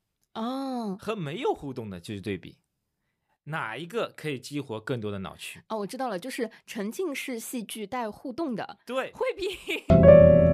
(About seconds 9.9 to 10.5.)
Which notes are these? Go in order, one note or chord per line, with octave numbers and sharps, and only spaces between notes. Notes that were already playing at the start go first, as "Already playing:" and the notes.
Already playing: F1 E2 B2 G3 C4 E5
C#5
D5